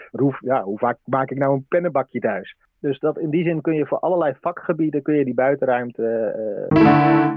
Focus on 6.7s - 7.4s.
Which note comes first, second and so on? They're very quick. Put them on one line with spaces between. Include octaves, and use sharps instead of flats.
D#3 E4 A3 D3